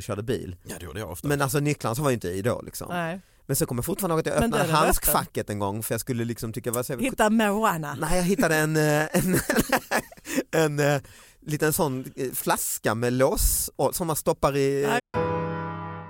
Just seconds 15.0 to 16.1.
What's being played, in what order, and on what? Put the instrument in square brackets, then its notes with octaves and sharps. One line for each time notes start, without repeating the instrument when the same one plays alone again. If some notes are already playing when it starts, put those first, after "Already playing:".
[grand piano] G2 E3 G#3 B4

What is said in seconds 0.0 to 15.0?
körde bil. Ja det gjorde jag ofta. Men alltså nycklarna så var jag inte i då liksom. Nej. Men så kommer jag fortfarande ihåg att jag Men öppnade handskfacket en gång för jag skulle liksom tycka, vad säger? Hitta marijuana. Nej jag hittade en, eh, en, en, eh, liten sån eh, flaska med lås som man stoppar i